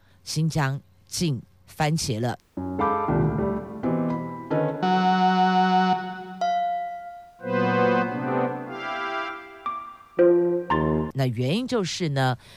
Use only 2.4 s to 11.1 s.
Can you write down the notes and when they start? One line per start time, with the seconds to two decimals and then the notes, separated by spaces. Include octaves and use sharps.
2.57 F#2
2.78 G#3 A4 F5 B5 D6 G6
3.08 C2 A#2 D#3
3.24 D2
3.38 G3 A3
3.83 B2 E3 C4 G4
4.10 B5
4.50 D3 D#3 C#4 D#4 B4
4.82 F#3
6.41 F5
7.41 A#2 F#3 B3 B4 C5
8.09 C3 A3 B3 C4 D4
8.67 E4 G4 F5
9.66 D6
10.19 F3 F4 C5
10.70 D#2 A#5 C6 A6